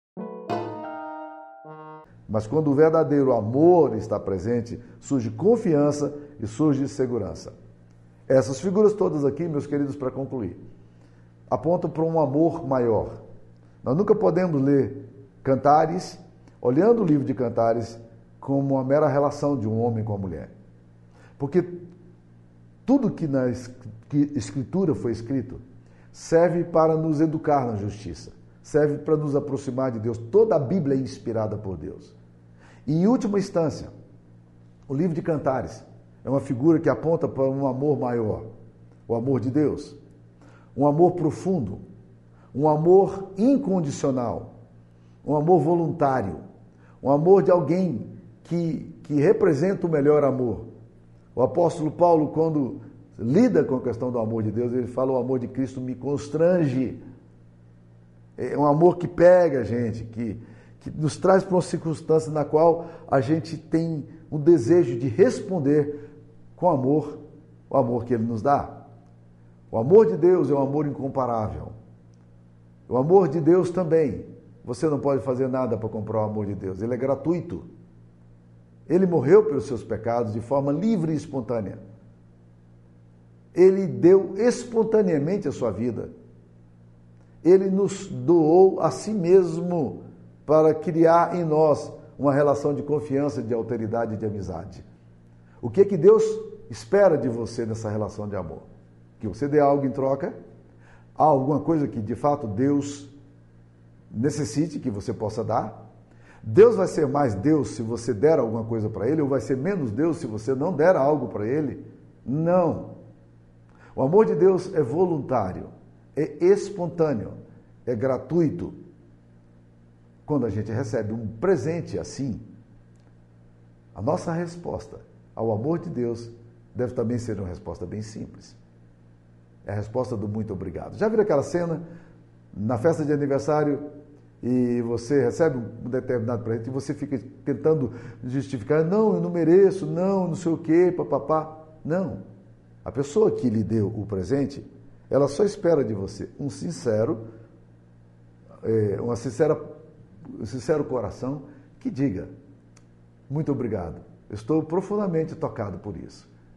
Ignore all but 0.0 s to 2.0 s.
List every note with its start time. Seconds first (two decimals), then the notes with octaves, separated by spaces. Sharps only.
0.17 F#3 A3 B4
0.50 A2 D#4 F4 A4 B4
0.83 E5 G5 F6
1.65 D#3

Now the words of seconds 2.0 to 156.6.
Mas quando o verdadeiro amor está presente, surge confiança e surge segurança. Essas figuras todas aqui, meus queridos, para concluir, apontam para um amor maior. Nós nunca podemos ler Cantares, olhando o livro de Cantares, como uma mera relação de um homem com a mulher. Porque tudo que na Escritura foi escrito serve para nos educar na justiça, serve para nos aproximar de Deus. Toda a Bíblia é inspirada por Deus. E, em última instância, o livro de Cantares é uma figura que aponta para um amor maior, o amor de Deus. Um amor profundo, um amor incondicional, um amor voluntário, um amor de alguém que, que representa o melhor amor. O apóstolo Paulo, quando lida com a questão do amor de Deus, ele fala: o amor de Cristo me constrange. É um amor que pega a gente, que, que nos traz para uma circunstância na qual a gente tem um desejo de responder com amor, o amor que Ele nos dá. O amor de Deus é um amor incomparável. O amor de Deus também. Você não pode fazer nada para comprar o amor de Deus, ele é gratuito. Ele morreu pelos seus pecados de forma livre e espontânea. Ele deu espontaneamente a sua vida. Ele nos doou a si mesmo para criar em nós uma relação de confiança, de alteridade e de amizade. O que é que Deus espera de você nessa relação de amor? Que você dê algo em troca? Há alguma coisa que de fato Deus necessite que você possa dar? Deus vai ser mais Deus se você der alguma coisa para Ele, ou vai ser menos Deus se você não der algo para Ele? Não. O amor de Deus é voluntário, é espontâneo, é gratuito. Quando a gente recebe um presente assim, a nossa resposta ao amor de Deus deve também ser uma resposta bem simples. É a resposta do muito obrigado. Já viram aquela cena na festa de aniversário e você recebe um determinado presente e você fica tentando justificar, não, eu não mereço, não, não sei o quê, papapá. Não. A pessoa que lhe deu o presente, ela só espera de você um sincero, é, uma sincera, um sincero coração que diga, muito obrigado, estou profundamente tocado por isso.